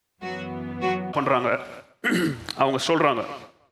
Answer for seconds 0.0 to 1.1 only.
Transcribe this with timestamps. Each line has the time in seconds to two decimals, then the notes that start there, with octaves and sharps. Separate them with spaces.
0.22 F#2 E3 F#3 B3 F#4
0.81 F#3 F#4